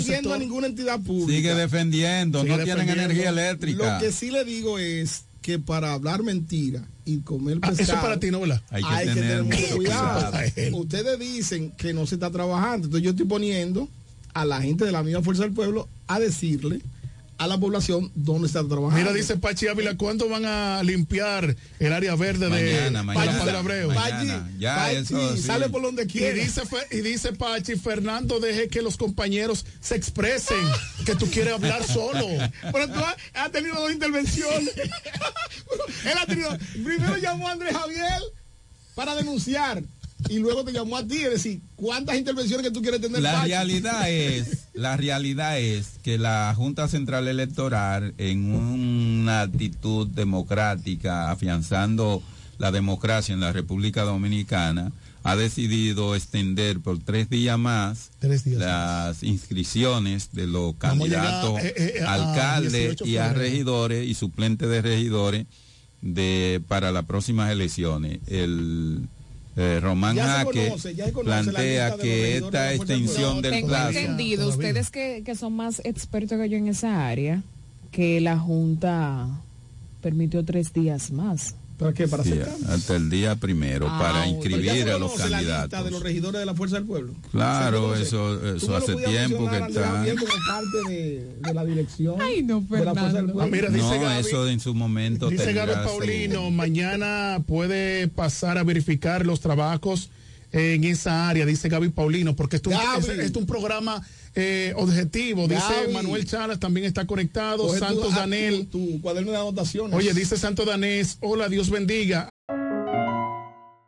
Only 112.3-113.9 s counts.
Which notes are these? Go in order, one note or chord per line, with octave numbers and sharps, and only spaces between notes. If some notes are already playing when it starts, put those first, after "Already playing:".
C#4 E5
G#3
F#5
A#2 F5
B5